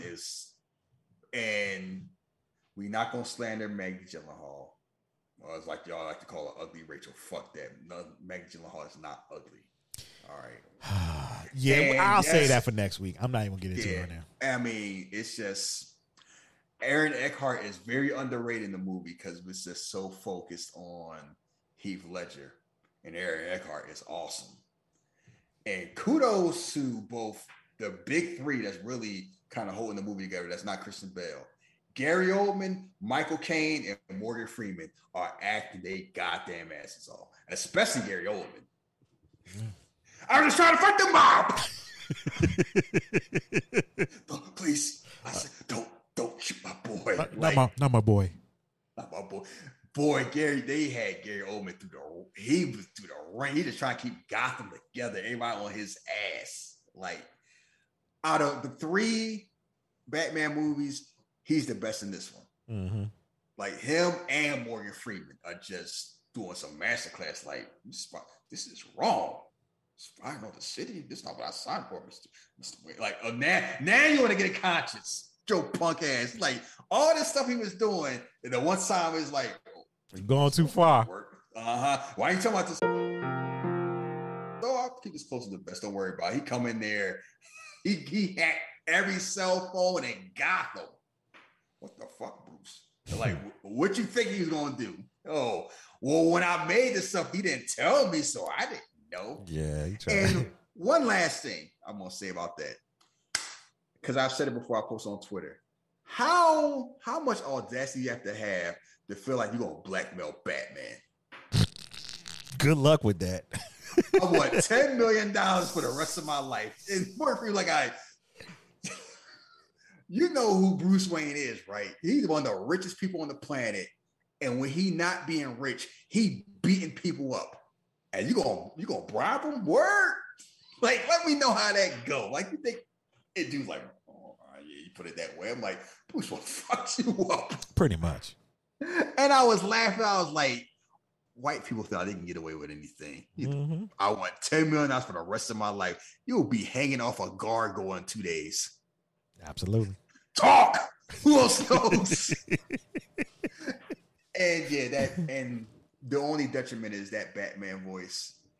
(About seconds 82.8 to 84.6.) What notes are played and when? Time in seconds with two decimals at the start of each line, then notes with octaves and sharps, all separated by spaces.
82.82 F3 A#4
83.22 C3
83.64 F3